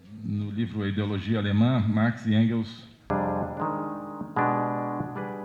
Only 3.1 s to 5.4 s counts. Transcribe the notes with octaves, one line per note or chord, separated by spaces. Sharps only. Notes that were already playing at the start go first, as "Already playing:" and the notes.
Already playing: F2 C3 G3 D4 G#4
D#3 G#3 D4
B2 G#3 D4 G4 B4
G3 D4 G#4 B4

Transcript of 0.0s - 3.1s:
no livro A Ideologia Alemã, Marx e Engels